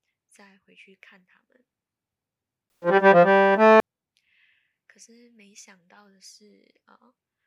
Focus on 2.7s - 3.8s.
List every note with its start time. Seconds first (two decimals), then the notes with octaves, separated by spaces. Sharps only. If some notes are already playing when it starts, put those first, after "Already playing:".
2.84 F3
2.90 G3
3.01 G3
3.12 F3
3.24 G3
3.57 A3